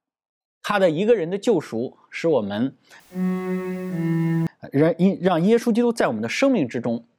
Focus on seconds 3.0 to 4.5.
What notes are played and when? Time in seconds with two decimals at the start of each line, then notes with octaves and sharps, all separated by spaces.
3.13 F#3
3.92 E3